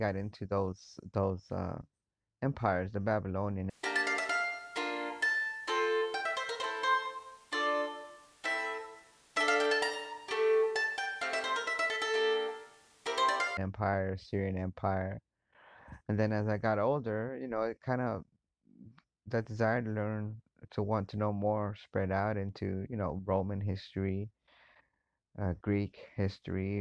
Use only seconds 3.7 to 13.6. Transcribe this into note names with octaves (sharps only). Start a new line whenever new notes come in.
A#3 D4 G4 A#5
A5
F5
E5
F5
A#3 D4 F4
A5
C4 F4 A4
G5
E5
C5
A#4
C4 E4 A4 C5
C5
D4 F4 A4 D5
A3 C4 E4 E5
D4 A4 E5
F5
G5
A5
A#5
A3 D4 G4
A5
G5
A3 C4 G4 F5
E5
C5
A#4
E5
E5
A4
A4
A#3 D4 G4
C4 E4 G4 A#4
C5
D5
F5